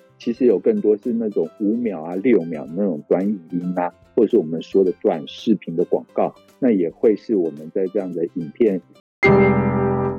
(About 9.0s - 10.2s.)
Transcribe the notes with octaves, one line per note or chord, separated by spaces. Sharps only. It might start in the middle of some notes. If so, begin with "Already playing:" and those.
F1 G3 G#3 G4 C7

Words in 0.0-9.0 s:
其实有更多是那种五秒啊、六秒那种短语音啊，或者是我们说的短视频的广告，那也会是我们在这样的影片